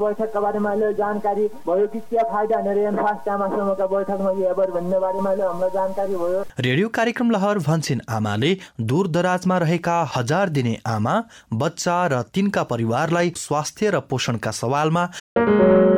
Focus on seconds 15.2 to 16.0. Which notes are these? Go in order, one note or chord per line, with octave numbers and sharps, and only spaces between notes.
A#3
G#3
F#3
F#3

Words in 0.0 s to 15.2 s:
बैठकका बारेमा अहिले जानकारी भयो कि के फाइदा भनेर स्वास्थ्य आमा समूहका बैठकमा भन्ने बारेमा अहिले हामीलाई जानकारी भयो। रेडियो कार्यक्रम कार्यक्रम लहर भन्छन् आमाले दूर दराजमा रहेका हजार दिने आमा बच्चा र तिनका परिवारलाई स्वास्थ्य र पोषणका सवालमा